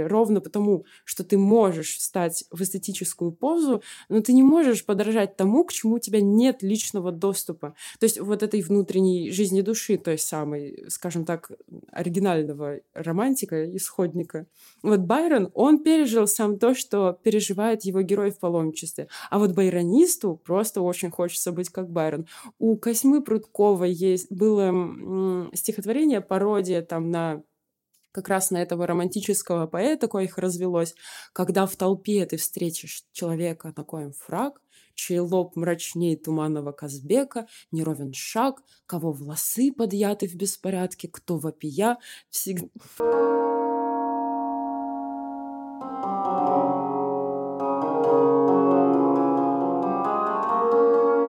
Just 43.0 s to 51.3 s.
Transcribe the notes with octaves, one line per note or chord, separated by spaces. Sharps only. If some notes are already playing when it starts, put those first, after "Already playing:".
Already playing: A#3 D#4
C#4
C4
G3
F#3
D3
C#3
C#3
D#3
C#3
F#3
F3
E3
E3
F3
F#3
G3
G#3
A3
A3
A#3
C#4
C#4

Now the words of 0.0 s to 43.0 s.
Ровно потому, что ты можешь встать в эстетическую позу, но ты не можешь подражать тому, к чему у тебя нет личного доступа. То есть вот этой внутренней жизни души, той самой, скажем так, оригинального романтика, исходника. Вот Байрон, он пережил сам то, что переживает стать его героем в паломничестве. А вот байронисту просто очень хочется быть как Байрон. У Косьмы Прудковой есть было стихотворение, пародия там на как раз на этого романтического поэта, их развелось, когда в толпе ты встретишь человека, на коем фраг, чей лоб мрачней туманного Казбека, неровен шаг, кого волосы подъяты в беспорядке, кто вопия